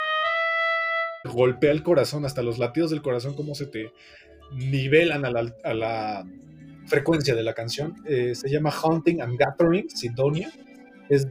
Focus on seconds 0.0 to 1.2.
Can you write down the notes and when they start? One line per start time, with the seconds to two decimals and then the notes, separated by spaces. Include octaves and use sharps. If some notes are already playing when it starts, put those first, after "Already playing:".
Already playing: D#5
0.24 E5